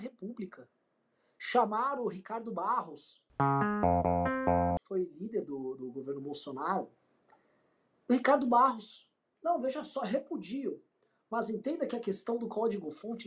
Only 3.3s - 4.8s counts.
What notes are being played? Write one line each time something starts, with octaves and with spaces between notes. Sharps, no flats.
C#3
G#3
F2
F2
C4
F2